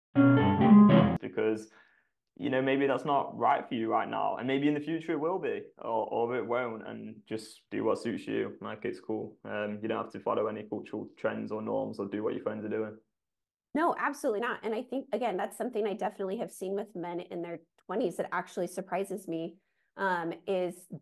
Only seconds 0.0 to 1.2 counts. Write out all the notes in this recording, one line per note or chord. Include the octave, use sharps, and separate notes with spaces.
B2 C#4
G2 A4
C#2 A2 G4
G#3
C3 E3 E4 F4 C#5
F2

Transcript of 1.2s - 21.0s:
because you know, maybe that's not right for you right now. And maybe in the future it will be, or, or it won't, and just do what suits you. Like it's cool. Um, you don't have to follow any cultural trends or norms or do what your friends are doing. No, absolutely not. And I think again, that's something I definitely have seen with men in their 20s that actually surprises me. Um, is